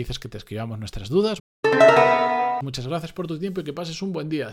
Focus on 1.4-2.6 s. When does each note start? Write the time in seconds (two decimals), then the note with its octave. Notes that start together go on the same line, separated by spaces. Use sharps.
1.64 A4
1.72 C4
1.80 E5
1.88 A#4
1.96 B3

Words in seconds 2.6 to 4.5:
Muchas gracias por tu tiempo y que pases un buen día.